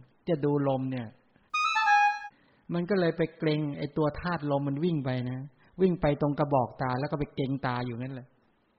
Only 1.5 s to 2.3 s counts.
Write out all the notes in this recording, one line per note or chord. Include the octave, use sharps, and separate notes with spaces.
D#6
E6
A5
G#5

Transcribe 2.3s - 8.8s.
มันก็เลยไปเกรงไอ้ตัวธาตุลมมันวิ่งไปนะวิ่งไปตรงกระบอกตาแล้วก็ไปเกรงตาอยู่นั่นแหละ